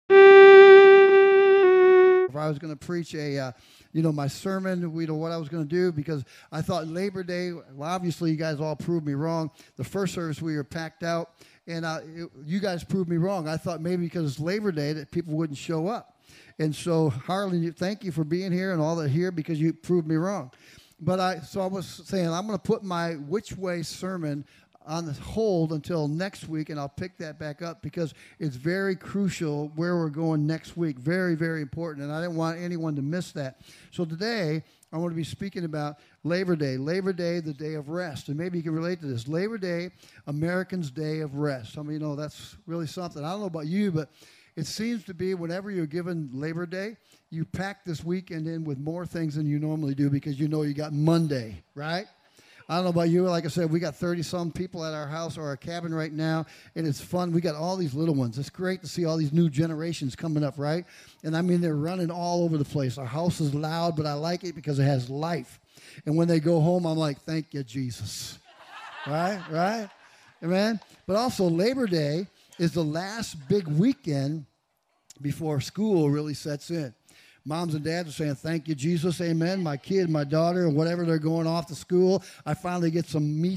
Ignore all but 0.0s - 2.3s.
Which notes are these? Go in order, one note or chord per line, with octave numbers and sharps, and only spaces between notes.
G4
G4
F#4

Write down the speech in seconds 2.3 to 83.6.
if I was going to preach a, uh, you know, my sermon, you know, what I was going to do because I thought Labor Day, well, obviously you guys all proved me wrong. The first service we were packed out, and uh, it, you guys proved me wrong. I thought maybe because it's Labor Day that people wouldn't show up. And so, Harlan, thank you for being here and all that here because you proved me wrong. But I, so I was saying, I'm going to put my which way sermon on hold until next week, and I'll pick that back up because it's very crucial where we're going next week. Very, very important, and I didn't want anyone to miss that. So today, I want to be speaking about Labor Day. Labor Day, the day of rest. And maybe you can relate to this. Labor Day, Americans' Day of Rest. Some of you know that's really something. I don't know about you, but it seems to be whenever you're given Labor Day, you pack this weekend in with more things than you normally do because you know you got Monday, right? I don't know about you. Like I said, we got 30 some people at our house or our cabin right now, and it's fun. We got all these little ones. It's great to see all these new generations coming up, right? And I mean, they're running all over the place. Our house is loud, but I like it because it has life. And when they go home, I'm like, thank you, Jesus. right? Right? Amen? But also, Labor Day is the last big weekend before school really sets in. Moms and dads are saying, Thank you, Jesus, amen. My kid, my daughter, whatever they're going off to school, I finally get some me